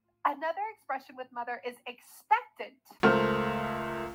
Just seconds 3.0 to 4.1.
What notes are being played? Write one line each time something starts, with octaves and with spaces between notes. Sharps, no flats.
C#2 A3 A#4 C5 F6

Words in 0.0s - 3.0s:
Another expression with mother is expectant